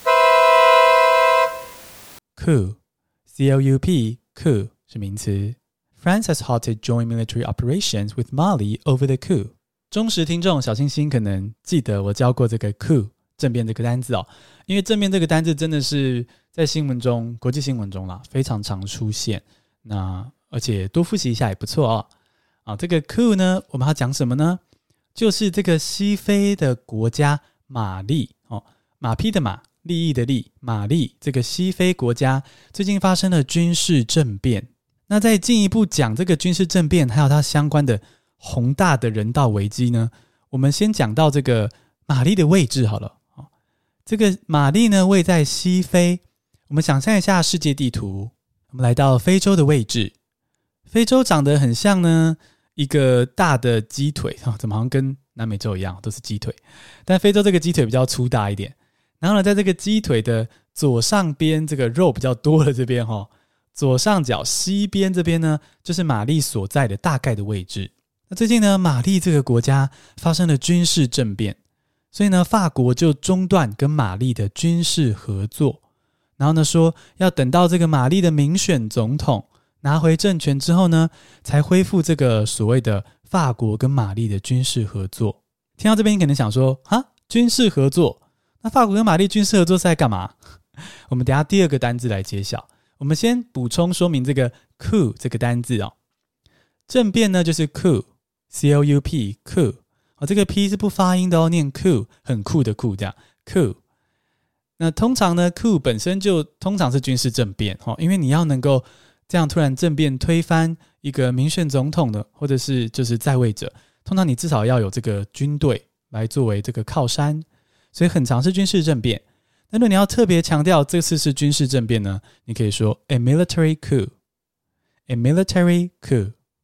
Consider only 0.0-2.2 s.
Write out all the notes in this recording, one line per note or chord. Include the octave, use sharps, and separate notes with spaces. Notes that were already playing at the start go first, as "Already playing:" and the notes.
B4 C5 E5